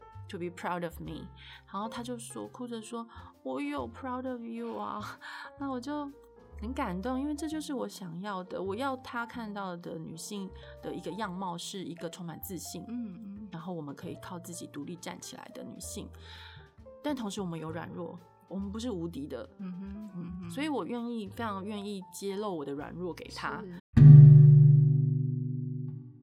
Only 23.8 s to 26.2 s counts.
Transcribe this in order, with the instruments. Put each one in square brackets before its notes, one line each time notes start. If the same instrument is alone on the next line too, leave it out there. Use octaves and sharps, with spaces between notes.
[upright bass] B2 D3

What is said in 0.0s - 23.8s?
to be proud of me。然后他就说哭着说 我有 proud of you 啊。那我就很感动，因为这就是我想要的。我要他看到的女性的一个样貌是一个充满自信，嗯嗯，然后我们可以靠自己独立站起来的女性。但同时，我们有软弱，我们不是无敌的。嗯哼，嗯哼，所以我愿意，非常愿意揭露我的软弱给他，